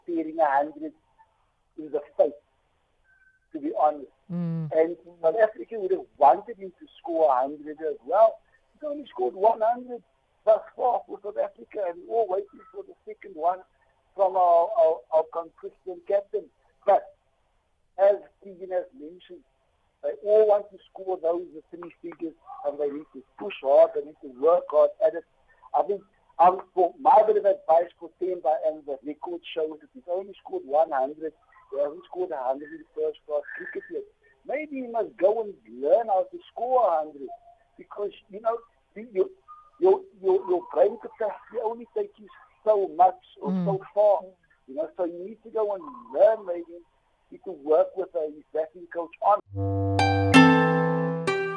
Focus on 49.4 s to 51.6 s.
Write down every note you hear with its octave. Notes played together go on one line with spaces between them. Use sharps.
G2
G5
E3 C4 A4
G4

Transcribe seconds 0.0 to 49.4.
staring a hundred in the face, to be honest. Mm. And South Africa would have wanted him to score a hundred as well. He only scored 100 thus far for South Africa, and we're waiting for the second one from our, our, our consistent captain. But as Keegan has mentioned, they all want to score those three figures and they need to push hard, they need to work hard at it. I think um, for my bit of advice for Temba and the record shows that he's only scored 100. He hasn't scored 100 in the first class cricket yet. Maybe he must go and learn how to score 100 because, you know, your, your, your, your brain capacity only takes you so much or mm. so far. You know, so you need to go and learn maybe he to work with a batting coach on